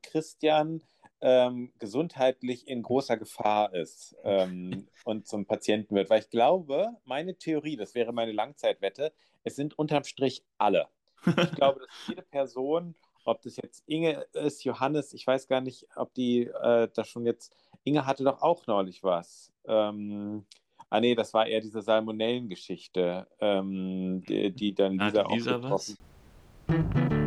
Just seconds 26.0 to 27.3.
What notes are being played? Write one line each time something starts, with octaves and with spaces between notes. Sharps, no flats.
D#3 E3
G#1 F2
C#3 E3 B3
D1 D3 A3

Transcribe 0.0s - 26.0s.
Christian ähm, gesundheitlich in großer Gefahr ist ähm, und zum Patienten wird. Weil ich glaube, meine Theorie, das wäre meine Langzeitwette, es sind unterm Strich alle. Ich glaube, dass jede Person, ob das jetzt Inge ist, Johannes, ich weiß gar nicht, ob die äh, da schon jetzt, Inge hatte doch auch neulich was. Ähm, Ah nee, das war eher diese Salmonellengeschichte, ähm, die, die, dann Lisa, auch getroffen was?